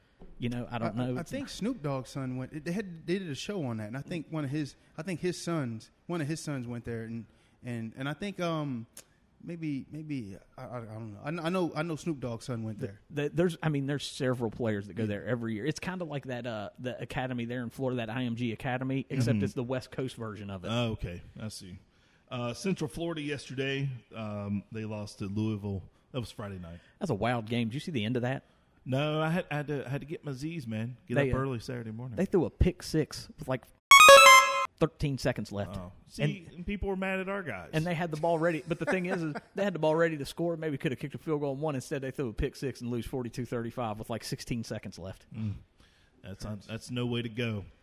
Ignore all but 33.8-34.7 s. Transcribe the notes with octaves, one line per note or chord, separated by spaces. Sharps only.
C#6
D#6
C#5
E6
C6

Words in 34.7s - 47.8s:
13 seconds left. oh, see, and, people were mad at our guys. and they had the ball ready. But the thing is, is they had the ball ready to score. Maybe could have kicked a field goal and won. Instead, they threw a pick six and lose 42-35 with like 16 seconds left. Mm. that's not, that's no way to go,